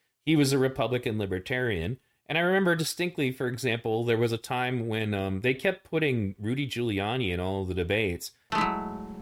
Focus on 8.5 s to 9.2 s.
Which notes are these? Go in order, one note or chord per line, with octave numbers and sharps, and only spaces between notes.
F#3 G#3 A3 E4